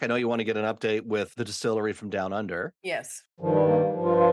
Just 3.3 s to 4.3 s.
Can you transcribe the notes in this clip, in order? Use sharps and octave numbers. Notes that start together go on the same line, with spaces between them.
G2 D#3 F3
G3
A#3
G2 F3
F4
F4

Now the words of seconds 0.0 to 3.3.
I know you want to get an update with the distillery from down under, Yes,